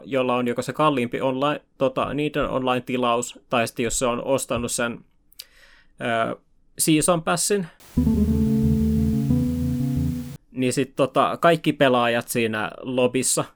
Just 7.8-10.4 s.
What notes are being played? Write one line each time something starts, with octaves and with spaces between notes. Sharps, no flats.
D#2 B3
A3
D#2 G#3
C#3 A3
C#3
D#2
D#2
C#3
C#3
E2 B3
E2
C#3
C#3
E2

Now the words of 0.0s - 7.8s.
jolla on joko se kalliimpi online, tota, niiden online-tilaus, tai sitten jos se on ostanut sen ö, Season Passin,